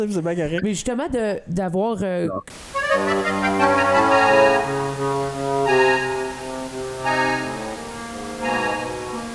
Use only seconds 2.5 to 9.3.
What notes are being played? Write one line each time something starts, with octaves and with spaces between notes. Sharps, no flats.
C#5
D5
G2 C#5 D#5
D5 E5
G2 D#5 F5
F5 G5
C#4 G5 A5
G#5 A#5
A2 A5 B5
G#5 A#5
C#3
C#3
C#3
C#3
C3 G#5 A#5
C3
C3
C3
D#4 G#5 A#5
A2
A#3
G#2
B2 G#5 A#5
B2
A#3